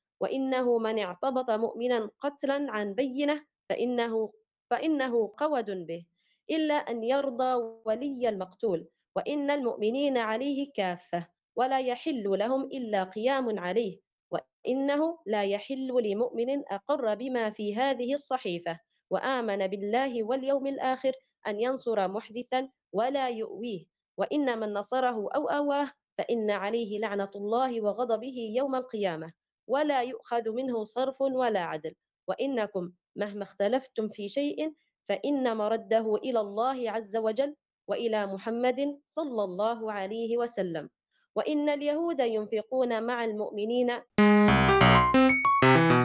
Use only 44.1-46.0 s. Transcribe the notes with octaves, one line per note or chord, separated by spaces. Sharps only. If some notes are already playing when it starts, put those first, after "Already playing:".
G#3
C2
G4
B1
C6
C4
C#7
C#6
C3
E3
B2